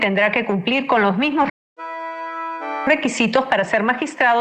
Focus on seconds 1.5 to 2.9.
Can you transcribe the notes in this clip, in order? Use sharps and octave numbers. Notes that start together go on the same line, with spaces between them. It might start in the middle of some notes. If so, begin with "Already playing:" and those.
E4 B4 E5
D4 A4 E5 G5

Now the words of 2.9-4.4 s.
requisitos para ser magistrado